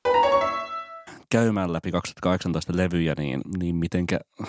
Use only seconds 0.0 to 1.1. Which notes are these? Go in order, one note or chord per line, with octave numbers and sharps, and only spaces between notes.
B4
A#5
C#5
C#6
E5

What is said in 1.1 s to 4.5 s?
käymään läpi 2018 levyjä, niin, niin mitenkä